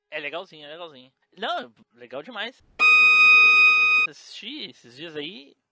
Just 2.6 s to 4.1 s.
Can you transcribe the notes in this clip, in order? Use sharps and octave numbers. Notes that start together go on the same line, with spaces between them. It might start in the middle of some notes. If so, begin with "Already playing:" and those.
D#6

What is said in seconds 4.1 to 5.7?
Assisti esses dias aí,